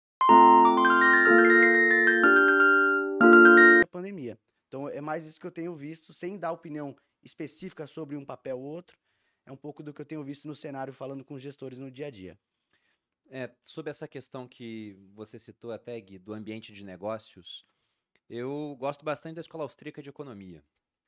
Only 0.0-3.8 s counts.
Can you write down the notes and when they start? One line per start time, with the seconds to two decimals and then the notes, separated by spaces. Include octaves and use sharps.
0.21 C6
0.29 A3 C4 F4 A4 A#5
0.65 D6
0.77 C6
0.85 G6
0.90 F6
1.01 A#6
1.13 A6
1.25 A#3 F4 A4 F6
1.38 G6
1.45 C7
1.50 A#6
1.63 C7
1.74 A#6
1.91 A6
2.07 G6
2.24 D4 G4 F6
2.36 G6
2.48 G6
2.60 F6
3.21 A#3 D4 F4 A4 F6
3.33 F6
3.45 G6
3.57 A#6